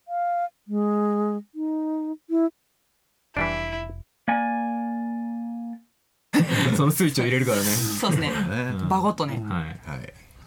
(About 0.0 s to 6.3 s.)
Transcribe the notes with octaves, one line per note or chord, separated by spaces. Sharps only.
F5
G#3
D#4
E4
F1 E3 G3 D4 E4 B6 C7 D7
A#3 D5 G#5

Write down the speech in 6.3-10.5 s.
そのスイッチを入れるからね。そうですね。ねバゴッとね。はい。